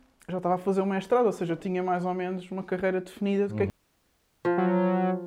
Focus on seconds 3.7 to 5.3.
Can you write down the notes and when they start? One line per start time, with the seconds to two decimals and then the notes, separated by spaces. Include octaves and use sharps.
4.45 F3
4.58 F#3